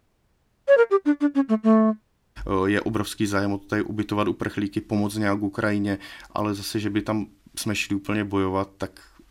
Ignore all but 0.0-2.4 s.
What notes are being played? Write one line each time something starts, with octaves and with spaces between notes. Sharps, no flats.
C#5
A#4
G4
D4
D4
C#4
A3
A3